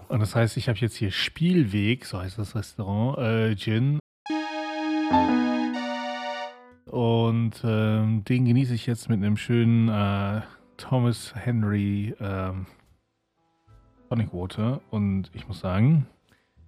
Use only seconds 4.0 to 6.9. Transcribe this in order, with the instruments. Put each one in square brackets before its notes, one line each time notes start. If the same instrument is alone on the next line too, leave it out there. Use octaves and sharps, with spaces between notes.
[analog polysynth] D#4 G#5
[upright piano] F2 A5
B3
[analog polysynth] D5 F#5 A#5